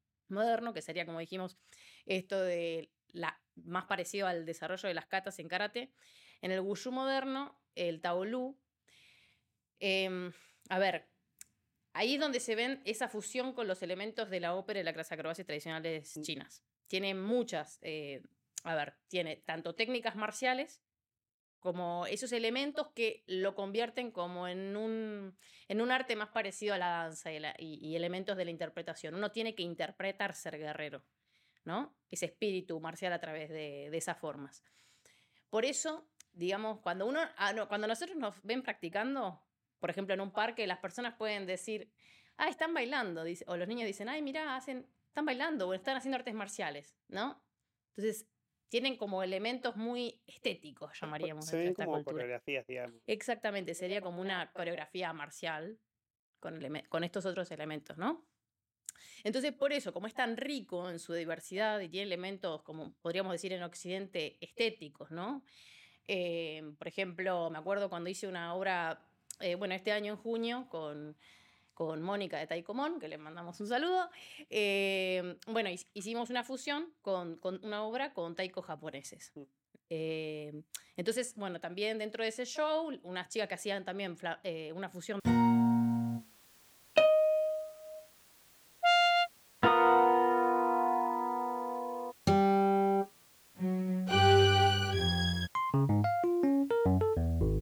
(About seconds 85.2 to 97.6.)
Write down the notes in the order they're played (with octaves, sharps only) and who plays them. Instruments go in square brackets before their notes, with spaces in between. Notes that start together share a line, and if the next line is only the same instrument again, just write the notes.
[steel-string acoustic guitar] A#2 A#3 F#5 A#5
[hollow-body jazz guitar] D#5
[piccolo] F5
[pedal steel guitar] B3 F4 A#4 F#5 D#6
[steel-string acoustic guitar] G3
[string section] F#3
G2 G4 G5 F#6
F2 G#6
[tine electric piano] C6
C#3
G#2
F5
F4
C#4
A#4
F#2
A4
E2
G#1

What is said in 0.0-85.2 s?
moderno, que sería, como dijimos, esto de la, más parecido al desarrollo de las katas en karate. En el wushu moderno, el taolú, em, a ver, ahí es donde se ven esa fusión con los elementos de la ópera y la clase acrobacias tradicionales mm. chinas tiene muchas, eh, a ver, tiene tanto técnicas marciales como esos elementos que lo convierten como en un, en un arte más parecido a la danza y, elementos de la interpretación. Uno tiene que interpretar ser guerrero, ¿no? Ese espíritu marcial a través de, esas formas. Por eso, digamos, cuando, uno, ah, cuando nosotros nos ven practicando, por ejemplo, en un parque, las personas pueden decir, ah, están bailando, o los niños dicen, ay, mira, hacen, están bailando o están haciendo artes marciales, ¿no? Entonces, tienen como elementos muy estéticos, llamaríamos. Se ven como coreografías, digamos. Exactamente, sería como una coreografía marcial con, con estos otros elementos, ¿no? Entonces, por eso, como es tan rico en su diversidad y tiene elementos, como podríamos decir en Occidente, estéticos, ¿no? Eh, por ejemplo, me acuerdo cuando hice una obra, eh, bueno, este año en junio, con con Mónica de Taicomón, que le mandamos un saludo. Eh, bueno, hicimos una fusión con, con, una obra con taiko japoneses. Eh, entonces, bueno, también dentro de ese show, unas chicas que hacían también eh, una fusión